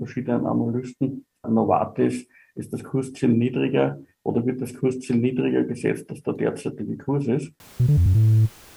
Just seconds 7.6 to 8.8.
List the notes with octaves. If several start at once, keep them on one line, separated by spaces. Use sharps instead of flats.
B2
D3
F2
F#2
A2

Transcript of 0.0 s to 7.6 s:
verschiedenen Analysten. Novartis ist das Kursziel niedriger oder wird das Kursziel niedriger gesetzt, als der derzeitige Kurs ist.